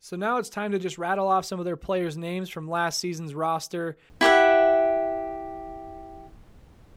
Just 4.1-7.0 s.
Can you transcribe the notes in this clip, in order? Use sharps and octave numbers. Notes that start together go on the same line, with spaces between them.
E4 G4 E5 F#5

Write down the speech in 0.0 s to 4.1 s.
So now it's time to just rattle off some of their players' names from last season's roster.